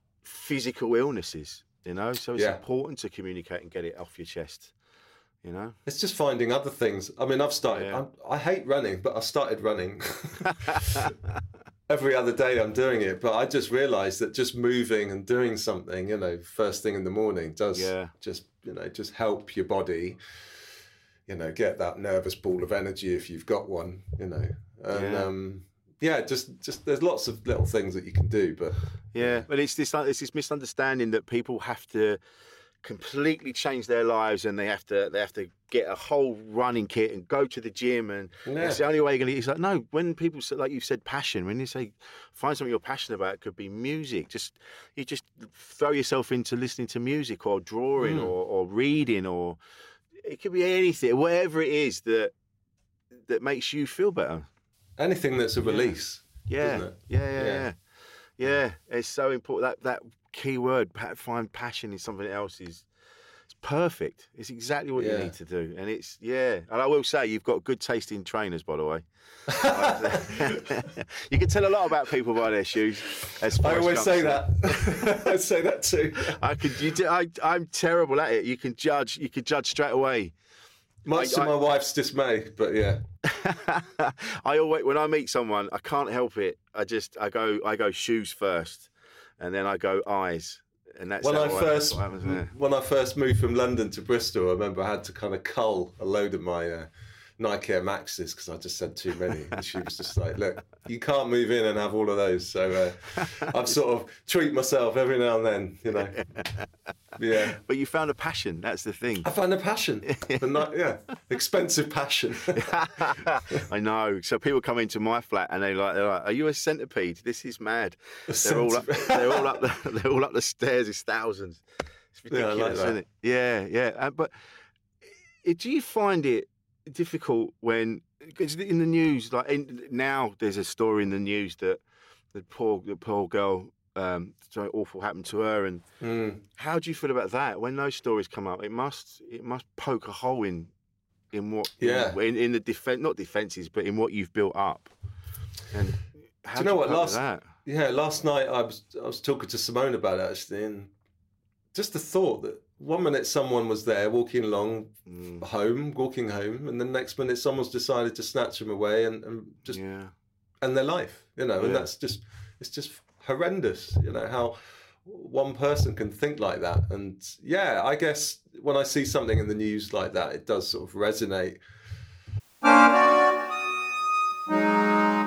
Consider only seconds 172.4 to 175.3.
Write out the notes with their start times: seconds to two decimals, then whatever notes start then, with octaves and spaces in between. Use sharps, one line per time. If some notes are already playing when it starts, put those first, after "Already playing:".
172.64 A#3 C#4 D4 C5 D6 F6
172.93 F#4 D5
173.51 D#6
174.49 F#3 G#3 D#4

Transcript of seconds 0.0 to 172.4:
physical illnesses. You know, so it's Yeah. important to communicate and get it off your chest. You know, It's just finding other things. I mean, I've started. Yeah. I'm, I hate running, but I started running. Every other day I'm doing it, but I just realised that just moving and doing something, you know, first thing in the morning does Yeah. just, you know, just help your body, you know, get that nervous ball of energy if you've got one, you know. And Yeah. um, yeah, just, just there's lots of little things that you can do, but Yeah, but it's this like it's this misunderstanding that people have to completely change their lives and they have to they have to get a whole running kit and go to the gym and Yeah. it's the only way you're gonna. It's like no, when people say, like you said, passion. When you say find something you're passionate about, it could be music. Just you just throw yourself into listening to music or drawing Hmm. or, or reading or it could be anything, whatever it is that that makes you feel better. anything that's a release. Yeah, isn't it? yeah, yeah, Yeah. yeah, yeah. It's so important that that key word, find passion in something else is it's perfect. It's exactly what Yeah. you need to do, and it's yeah. And I will say you've got good tasting trainers, by the way. you can tell a lot about people by their shoes. I always say that. I say that too. I could. You do, I, I'm terrible at it. You can judge. You can judge straight away. Much I- to I- my wife's dismay, but yeah. I always when I meet someone, I can't help it. I just I go I go shoes first, and then I go eyes, and that's when I first happens there. when I first moved from London to Bristol, I remember I had to kind of cull a load of my uh, Nike Air Maxes because I just said too many. And she was just like, "Look, you can't move in and have all of those." So uh, I've sort of treat myself every now and then, you know. Yeah, But you found a passion. That's the thing. I found a passion, not yeah, expensive passion. I know. So people come into my flat and they like, they're like, "Are you a centipede? This is mad." They're all up. They're all up. The, they're all up the stairs. It's thousands. It's Yeah, I like that. isn't it? Yeah, yeah. Uh, but uh, do you find it difficult when because in the news, like in, now, there's a story in the news that the poor the poor girl. Um, something awful happened to her, and Mm. how do you feel about that? When those stories come up, it must it must poke a hole in in what Yeah. in, in the defense not defenses but in what you've built up. And how Do you know what? cope with Last that? yeah, last night I was I was talking to Simone about it actually, and just the thought that one minute someone was there walking along Mm. home, walking home, and the next minute someone's decided to snatch them away and, and just yeah end their life. You know, and that's just it's just horrendous. You know how one person can think like that, and yeah, I guess when I see something in the news like that, it does sort of resonate.